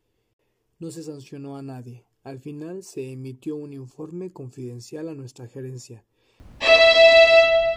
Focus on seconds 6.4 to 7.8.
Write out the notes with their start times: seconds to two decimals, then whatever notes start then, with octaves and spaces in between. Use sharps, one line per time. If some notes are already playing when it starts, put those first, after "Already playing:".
6.63 E5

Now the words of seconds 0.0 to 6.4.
No se sancionó a nadie. Al final se emitió un informe confidencial a nuestra gerencia.